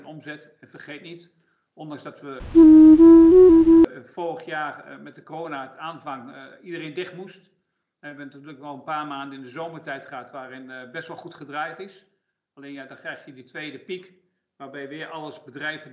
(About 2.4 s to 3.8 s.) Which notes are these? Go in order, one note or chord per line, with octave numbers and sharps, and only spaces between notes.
E4
D#4
E4
F#4
E4
E4